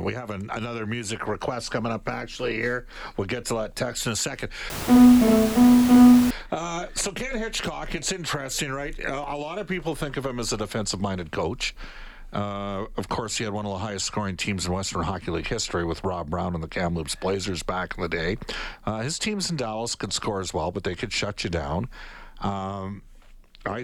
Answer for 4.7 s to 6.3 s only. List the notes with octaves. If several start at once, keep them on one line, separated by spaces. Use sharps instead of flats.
B3
A3
B3
B3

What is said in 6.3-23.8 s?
Uh, so, Ken Hitchcock, it's interesting, right? Uh, a lot of people think of him as a defensive minded coach. Uh, of course, he had one of the highest scoring teams in Western Hockey League history with Rob Brown and the Kamloops Blazers back in the day. Uh, his teams in Dallas could score as well, but they could shut you down. Um, I